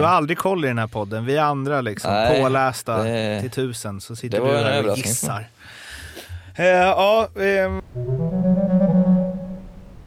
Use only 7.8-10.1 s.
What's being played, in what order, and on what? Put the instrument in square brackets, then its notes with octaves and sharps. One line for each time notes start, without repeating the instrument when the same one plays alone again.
[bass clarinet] B2
C3
E3
F#3
F#3
G3
F#3
G3
E3
F#3
F#3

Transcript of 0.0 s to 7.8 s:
där. aldrig koll i den här podden. Vi andra liksom, Nej, pålästa det- till tusen, så sitter det du här och gissar. Eh, ja, eh,